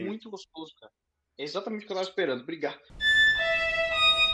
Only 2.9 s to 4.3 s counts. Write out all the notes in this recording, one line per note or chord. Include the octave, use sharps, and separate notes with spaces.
A6
E5
D#6